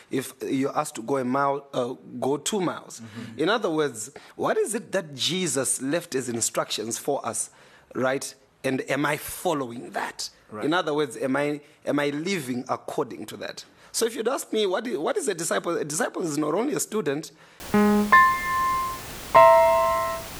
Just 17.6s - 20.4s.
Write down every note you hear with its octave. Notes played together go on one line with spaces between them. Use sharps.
G#3
C6 A6
E5 A#5 C6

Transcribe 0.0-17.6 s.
If you're asked to go a mile, uh, go two miles. In other words, what is it that Jesus left as instructions for us, right? And am I following that? In other words, am I, am I living according to that? So if you'd ask me, what is, what is a disciple? A disciple is not only a student,